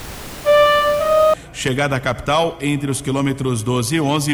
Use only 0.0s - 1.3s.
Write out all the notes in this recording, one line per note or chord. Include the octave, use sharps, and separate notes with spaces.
D5
D#5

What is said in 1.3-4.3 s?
chegada à capital, entre os quilômetros 12 e 11.